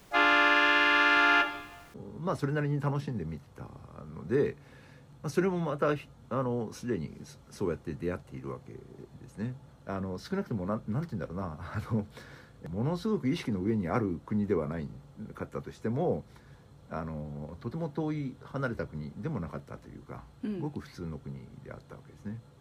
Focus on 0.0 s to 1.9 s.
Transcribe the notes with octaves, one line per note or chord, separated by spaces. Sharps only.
D4 F4 G#4